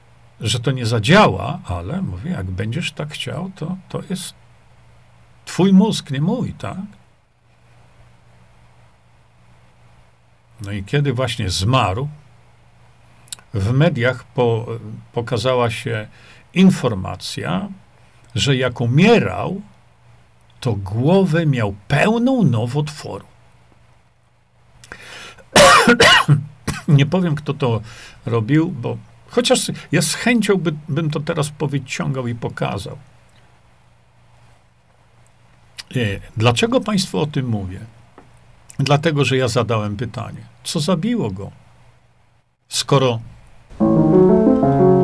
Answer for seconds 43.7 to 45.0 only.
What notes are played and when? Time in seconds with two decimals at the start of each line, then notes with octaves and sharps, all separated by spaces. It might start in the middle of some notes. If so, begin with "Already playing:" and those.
43.80 A1
43.96 D#3
44.13 F#3
44.29 A3
44.46 C4
44.63 C#3
44.79 F#3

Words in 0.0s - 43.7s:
że to nie zadziała, ale mówię, jak będziesz tak chciał, to, to jest twój mózg, nie mój, tak? No i kiedy właśnie zmarł, w mediach po, pokazała się informacja, że jak umierał, to głowę miał pełną nowotworu. Nie powiem, kto to robił, bo chociaż ja z chęcią by, bym to teraz powyciągał i pokazał. E, dlaczego Państwu o tym mówię? Dlatego, że ja zadałem pytanie, co zabiło go? Skoro